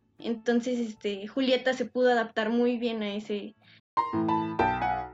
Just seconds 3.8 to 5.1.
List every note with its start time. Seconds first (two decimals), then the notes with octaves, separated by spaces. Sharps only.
3.97 A#5 C6
4.13 A2 E3
4.28 A5 B5
4.59 B1 G5 A5
4.81 F#5 G#5